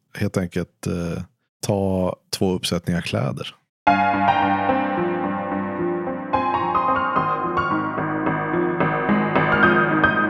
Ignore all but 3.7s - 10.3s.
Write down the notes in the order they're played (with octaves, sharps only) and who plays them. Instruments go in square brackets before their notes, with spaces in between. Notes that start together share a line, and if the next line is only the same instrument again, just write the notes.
[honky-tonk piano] G2 F5 G#5
G2
G5 A#5
G2
C4
F3
G2
G2
F3
C4
C4 G#5 C6
A#5 C#6
F3
C6 D#6
C4
C#6 F6
G#1 C6 D#6
F3
C#6 F6
G#2
G#1
G#1
F3
G#1
G#3
G#1
F6
F3 D#6 G6
G#2
D#6 G6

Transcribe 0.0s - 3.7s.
helt enkelt eh, ta två uppsättningar kläder.